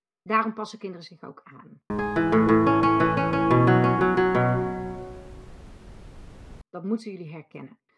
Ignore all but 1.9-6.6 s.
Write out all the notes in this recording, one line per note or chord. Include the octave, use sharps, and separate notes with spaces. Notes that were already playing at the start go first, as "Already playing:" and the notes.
Already playing: G#2
G#4
E3
A2
A2
C#4
C#4
E3
C#4
C#4
B2
F#3
C#4
F#3
F#3
B2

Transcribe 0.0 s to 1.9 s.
Daarom passen kinderen zich ook aan.